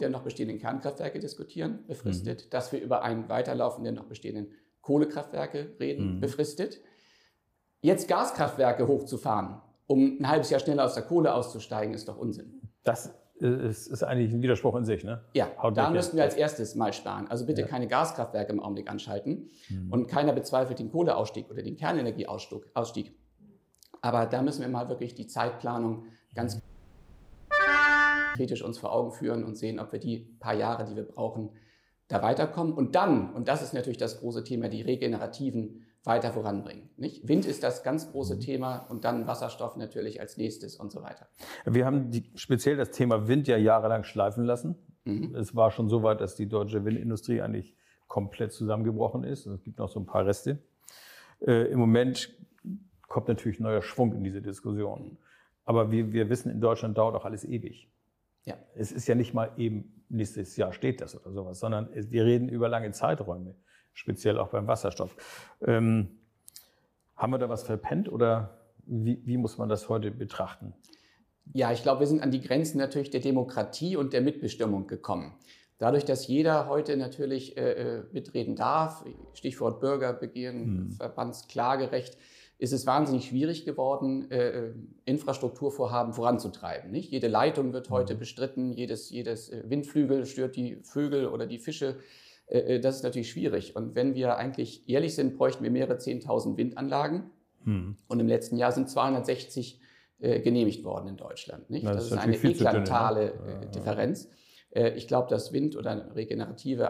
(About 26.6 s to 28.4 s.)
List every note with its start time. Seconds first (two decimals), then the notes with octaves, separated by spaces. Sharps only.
27.52 D5
27.60 G4
27.67 D4